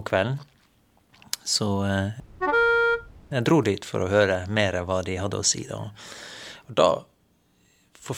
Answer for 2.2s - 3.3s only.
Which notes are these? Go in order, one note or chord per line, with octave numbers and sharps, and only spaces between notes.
F#4
D4
A#4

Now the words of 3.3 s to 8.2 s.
jeg dro dit for å høre mer av hva de hadde å si. da. Og da, for